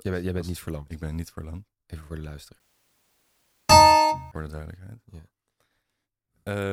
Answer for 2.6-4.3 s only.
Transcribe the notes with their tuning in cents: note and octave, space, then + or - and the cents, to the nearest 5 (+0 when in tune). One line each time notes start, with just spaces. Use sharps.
D#4 -10 A5 +0